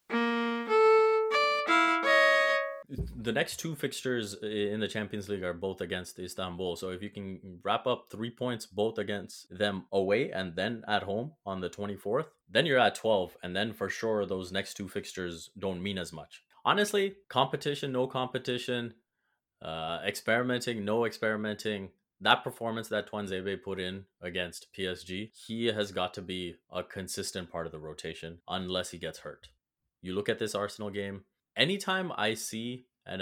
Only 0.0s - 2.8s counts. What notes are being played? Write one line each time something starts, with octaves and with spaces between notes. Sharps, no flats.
A#3
A4
D5
E4 F5
C#5 D#5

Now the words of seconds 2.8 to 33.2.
the next two fixtures in the Champions League are both against Istanbul. So if you can wrap up three points both against them away and then at home on the 24th, then you're at 12. And then for sure, those next two fixtures don't mean as much. Honestly, competition, no competition, uh, experimenting, no experimenting. That performance that Tuanzebe put in against PSG, he has got to be a consistent part of the rotation unless he gets hurt. You look at this Arsenal game, anytime I see an